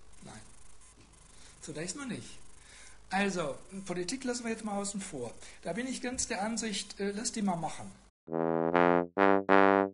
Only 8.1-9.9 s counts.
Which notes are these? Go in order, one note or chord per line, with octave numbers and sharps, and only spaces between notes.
E2
F2
G2
G2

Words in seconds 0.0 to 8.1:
Nein. Zunächst mal nicht. Also, Politik lassen wir jetzt mal außen vor. Da bin ich ganz der Ansicht, äh, lass die mal machen.